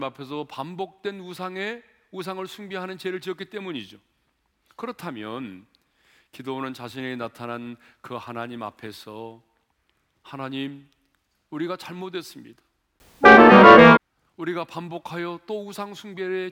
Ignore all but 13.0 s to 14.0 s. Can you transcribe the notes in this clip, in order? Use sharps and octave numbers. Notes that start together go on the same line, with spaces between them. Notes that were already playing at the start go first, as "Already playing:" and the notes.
C#2 F#2 A3 C#4 G4 F#5
D#3 F#3 A#3 F4 A4
B2 D#3 G3 G#3 A#3 D#4
A2 F4 D5 B5 C#6 F6
E3 A#3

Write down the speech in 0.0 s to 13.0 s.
앞에서 반복된 우상의 우상을 숭배하는 죄를 지었기 때문이죠. 그렇다면 기도원은 자신이 나타난 그 하나님 앞에서 하나님 우리가 잘못했습니다.